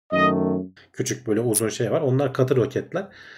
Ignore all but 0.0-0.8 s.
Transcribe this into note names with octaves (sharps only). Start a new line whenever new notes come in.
F#2 D#3 A3 D#5